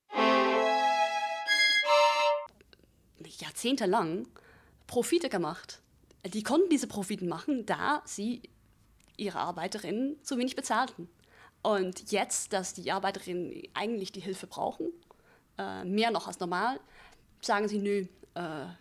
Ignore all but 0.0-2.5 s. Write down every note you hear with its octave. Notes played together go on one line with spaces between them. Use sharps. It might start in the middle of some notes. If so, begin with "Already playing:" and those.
A3 C4 G4 G#4
E5 G#5
G#6 C7
D5 A#5 C6 E6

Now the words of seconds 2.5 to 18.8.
jahrzehntelang Profite gemacht. Die konnten diese Profite machen, da sie ihre Arbeiterinnen zu wenig bezahlten. Und jetzt, dass die Arbeiterinnen eigentlich die Hilfe brauchen, äh, mehr noch als normal, sagen sie, nö, äh,